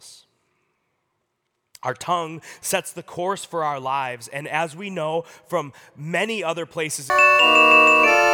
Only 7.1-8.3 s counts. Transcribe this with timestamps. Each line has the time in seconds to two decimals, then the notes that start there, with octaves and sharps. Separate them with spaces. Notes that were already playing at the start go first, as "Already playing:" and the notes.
Already playing: F#4 D5 F#5
7.19 E7
7.39 A#3 D#4 F#4 B4 F7
7.55 E7
7.71 E7
7.87 E7
8.03 F4 A4 D5 D7